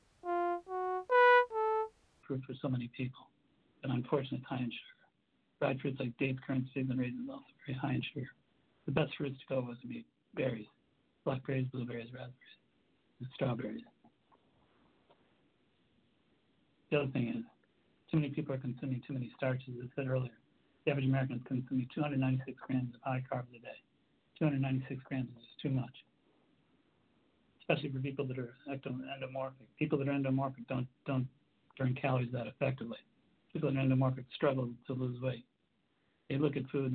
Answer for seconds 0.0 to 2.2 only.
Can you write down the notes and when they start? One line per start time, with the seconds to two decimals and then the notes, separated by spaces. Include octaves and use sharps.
0.26 F4
0.69 F#4
1.10 B4
1.53 A4